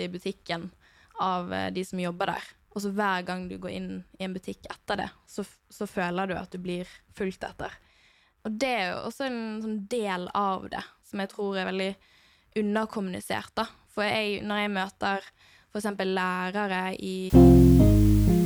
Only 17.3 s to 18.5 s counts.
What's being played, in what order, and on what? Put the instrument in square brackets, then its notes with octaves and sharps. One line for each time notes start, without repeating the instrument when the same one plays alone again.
[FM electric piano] C2 C3 F3 C4 F4
G#1 G#2 G#3 D#4
F3 G#3 F4